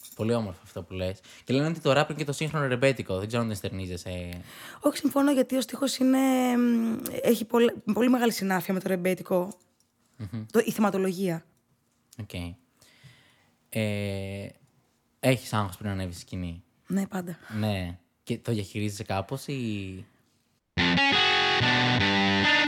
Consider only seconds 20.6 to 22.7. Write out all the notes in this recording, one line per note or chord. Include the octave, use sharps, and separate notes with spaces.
F2
C#4
F#4 G#4
B2 D4
G2
D4 D#4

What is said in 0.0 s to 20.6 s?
Πολύ όμορφο αυτό που λες. Και λένε ότι το rap είναι και το σύγχρονο ρεμπέτικο. Δεν ξέρω αν το ενστερνίζεσαι. Όχι, συμφωνώ γιατί ο στίχος είναι, μ, έχει πολύ, πολύ μεγάλη συνάφεια με το ρεμπέτικο. Το, η θεματολογία. Οκ. Ε, έχεις άγχος πριν ανέβεις στη σκηνή; Ναι, πάντα. Ναι. Και το διαχειρίζεσαι κάπως ή...